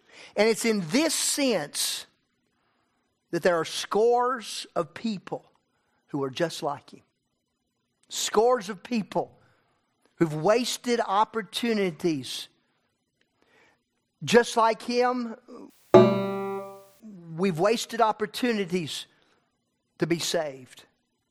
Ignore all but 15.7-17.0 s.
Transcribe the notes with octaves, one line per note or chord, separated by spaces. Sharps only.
B2 G3 A3